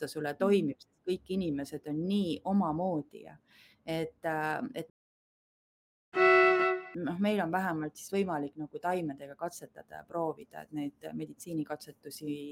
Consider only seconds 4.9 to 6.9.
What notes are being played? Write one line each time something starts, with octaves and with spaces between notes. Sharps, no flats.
F#4 E5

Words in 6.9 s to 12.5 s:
noh, meil on vähemalt siis võimalik nagu taimedega katsetada ja proovida, et neid meditsiinikatsetusi